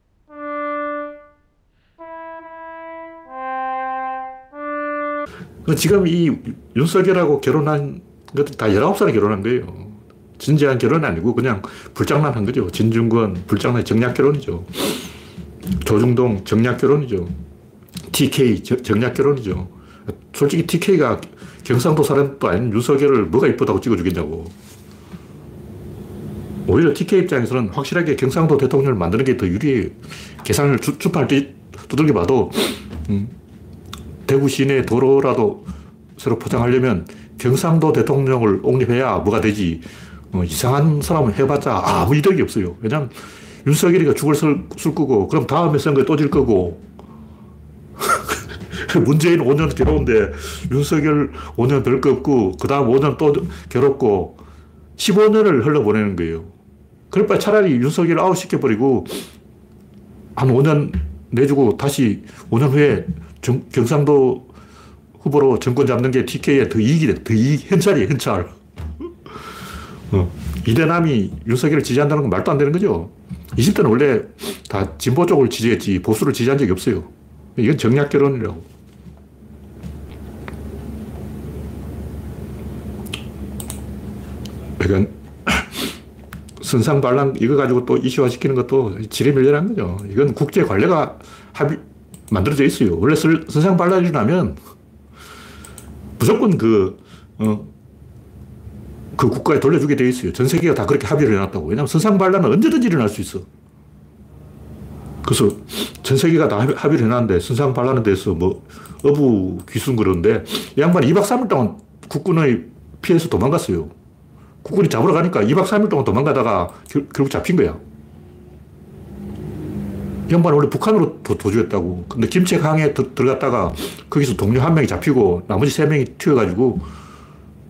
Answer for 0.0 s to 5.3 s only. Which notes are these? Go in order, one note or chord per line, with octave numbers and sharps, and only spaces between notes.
D4
E4
E4
C4
D4